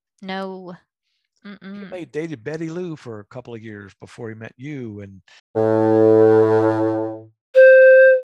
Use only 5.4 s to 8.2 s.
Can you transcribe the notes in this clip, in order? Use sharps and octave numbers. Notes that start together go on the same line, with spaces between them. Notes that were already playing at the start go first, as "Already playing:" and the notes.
A2
C5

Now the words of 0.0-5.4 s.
No. He Mm-mm. may dated Betty Lou for a couple of years before he met you, and